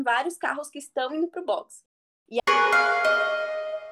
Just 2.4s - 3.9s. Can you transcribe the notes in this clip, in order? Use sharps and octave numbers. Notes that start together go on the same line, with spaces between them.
G#4 A#4 B4 C#5
F5
D#5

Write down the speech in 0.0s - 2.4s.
vários carros que estão indo pro box. E